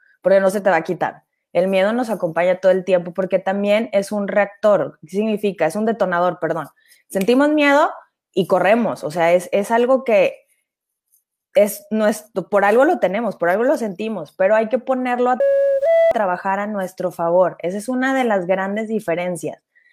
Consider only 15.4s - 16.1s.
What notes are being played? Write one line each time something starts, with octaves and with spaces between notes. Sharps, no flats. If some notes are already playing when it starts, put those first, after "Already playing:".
Already playing: C#5
C#5
E5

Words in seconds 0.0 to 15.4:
porque no se te va a quitar. El miedo nos acompaña todo el tiempo porque también es un reactor. ¿Qué significa? Es un detonador, perdón. Sentimos miedo y corremos. O sea, es, es algo que es nuestro, por algo lo tenemos, por algo lo sentimos, pero hay que ponerlo a